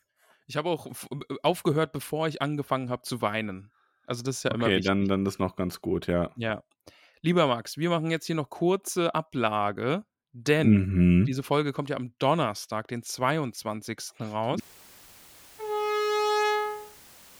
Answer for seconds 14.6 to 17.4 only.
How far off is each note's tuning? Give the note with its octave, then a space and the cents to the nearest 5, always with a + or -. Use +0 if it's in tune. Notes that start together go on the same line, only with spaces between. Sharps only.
G#4 +25